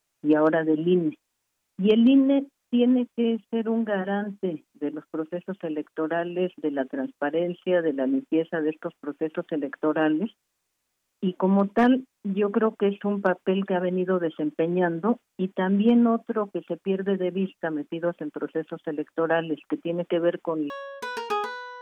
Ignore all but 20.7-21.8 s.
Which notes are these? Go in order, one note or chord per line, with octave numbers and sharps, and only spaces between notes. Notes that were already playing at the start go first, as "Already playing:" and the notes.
Already playing: C#5
B4
A#4
G#4
B4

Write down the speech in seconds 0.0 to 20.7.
y ahora del INE. Y el INE tiene que ser un garante de los procesos electorales, de la transparencia, de la limpieza de estos procesos electorales. Y como tal, yo creo que es un papel que ha venido desempeñando y también otro que se pierde de vista metidos en procesos electorales, que tiene que ver con